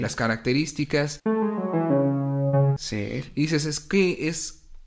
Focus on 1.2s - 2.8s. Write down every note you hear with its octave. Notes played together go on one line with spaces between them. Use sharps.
A3
G#3
F#3
E3
C#3
C#3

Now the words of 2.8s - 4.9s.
Sí. Y dices, es que es